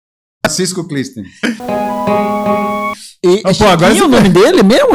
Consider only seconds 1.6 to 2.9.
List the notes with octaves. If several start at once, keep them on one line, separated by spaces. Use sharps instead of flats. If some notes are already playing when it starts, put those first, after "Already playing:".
Already playing: B3
G#3 G#5
B5
G#3 C#6
G#3 C#6